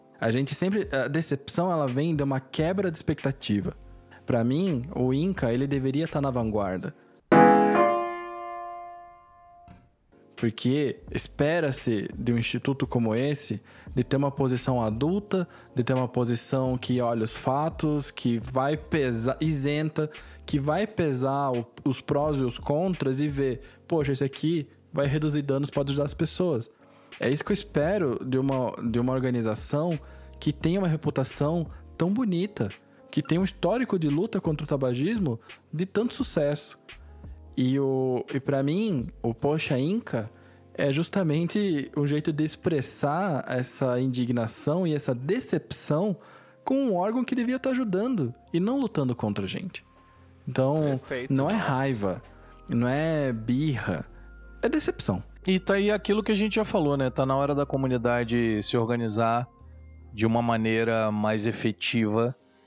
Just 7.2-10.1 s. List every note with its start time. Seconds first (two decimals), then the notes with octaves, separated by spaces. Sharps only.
7.32 C#3 E3 G#3 B3
7.75 F4 D5 C6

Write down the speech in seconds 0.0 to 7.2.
A gente sempre a decepção ela vem de uma quebra de expectativa. Para mim, o Inca ele deveria estar tá na vanguarda.